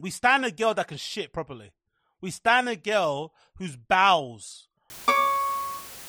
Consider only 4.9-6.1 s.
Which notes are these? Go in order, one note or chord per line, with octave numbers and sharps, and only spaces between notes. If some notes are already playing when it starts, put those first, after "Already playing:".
C#5 D6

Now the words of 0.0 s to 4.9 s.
We stand a girl that can shit properly. We stand a girl whose bowels